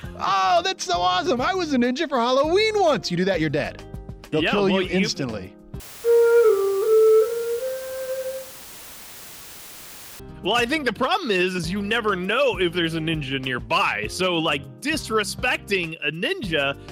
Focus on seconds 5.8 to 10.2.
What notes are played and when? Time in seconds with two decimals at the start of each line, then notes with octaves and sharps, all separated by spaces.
6.05 A#4
6.44 A4
6.48 G4
6.82 A#4
6.87 A4
7.21 C5
7.26 A#4
7.60 C5